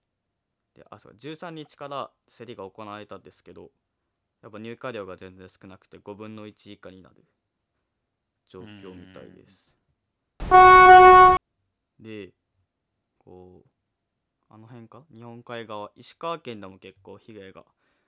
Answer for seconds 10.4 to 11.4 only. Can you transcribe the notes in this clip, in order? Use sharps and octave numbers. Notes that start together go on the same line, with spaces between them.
F#4
F#4